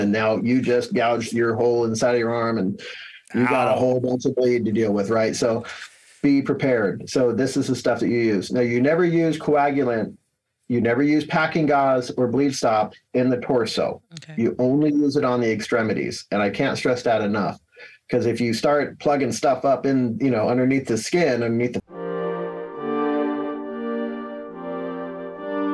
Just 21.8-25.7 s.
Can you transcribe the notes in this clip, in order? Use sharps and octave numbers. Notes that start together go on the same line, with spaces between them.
F3 D4 G4 A#4 D5
D3 A#3 D4 G4 D5
A#3 D4 G4 A#4 D5
F3 C4 G4 A#4 D5
G3 D4 A#4 D5